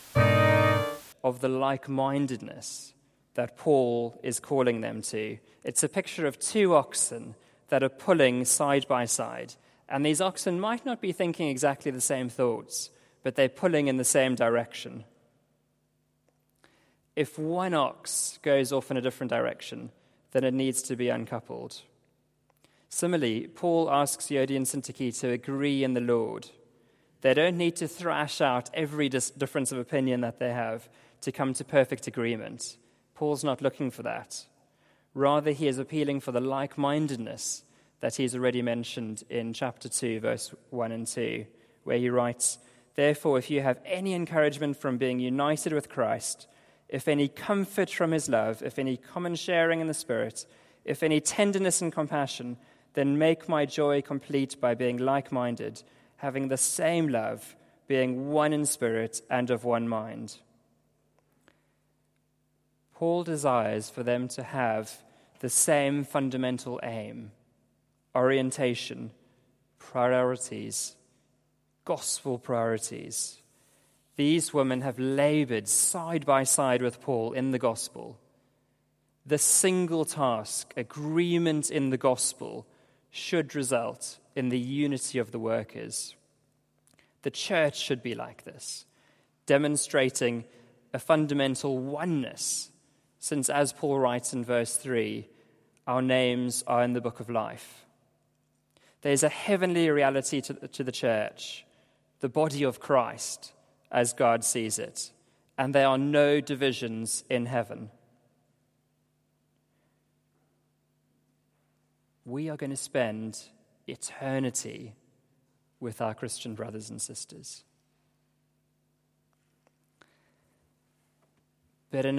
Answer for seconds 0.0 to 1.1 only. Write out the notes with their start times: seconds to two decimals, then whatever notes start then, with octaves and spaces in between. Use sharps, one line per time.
0.16 G#2 B2 D3 D#3 D#4 D5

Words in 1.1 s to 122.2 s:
of the like mindedness that Paul is calling them to. It's a picture of two oxen that are pulling side by side. And these oxen might not be thinking exactly the same thoughts, but they're pulling in the same direction. If one ox goes off in a different direction, then it needs to be uncoupled. Similarly, Paul asks Euodia and Syntyche to agree in the Lord. They don't need to thrash out every dis- difference of opinion that they have to come to perfect agreement. Paul's not looking for that. Rather, he is appealing for the like mindedness that he's already mentioned in chapter 2, verse 1 and 2, where he writes, Therefore, if you have any encouragement from being united with Christ, if any comfort from his love, if any common sharing in the Spirit, if any tenderness and compassion, then make my joy complete by being like minded, having the same love, being one in spirit and of one mind. Paul desires for them to have the same fundamental aim, orientation, priorities, gospel priorities. These women have labored side by side with Paul in the gospel. The single task, agreement in the gospel, should result in the unity of the workers. The church should be like this, demonstrating a fundamental oneness, since, as Paul writes in verse 3, our names are in the book of life. There's a heavenly reality to, to the church, the body of Christ as God sees it, and there are no divisions in heaven. We are going to spend eternity with our Christian brothers and sisters. But in